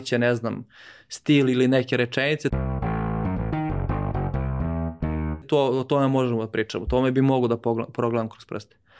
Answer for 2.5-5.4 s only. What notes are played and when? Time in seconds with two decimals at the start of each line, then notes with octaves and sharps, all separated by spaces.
2.52 C2
2.82 A1
3.25 F#2
3.36 A1
3.53 D#3
3.70 F#1
3.89 G1
4.14 F#1
4.34 C2
4.60 E2
5.02 D#2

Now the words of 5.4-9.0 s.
to, o tome možemo da pričamo. O tome bi mogo da progledam kroz prste.